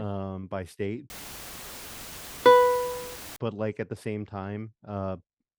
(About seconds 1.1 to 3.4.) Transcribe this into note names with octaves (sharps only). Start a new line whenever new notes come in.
B4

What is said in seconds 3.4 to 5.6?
But like at the same time, uh,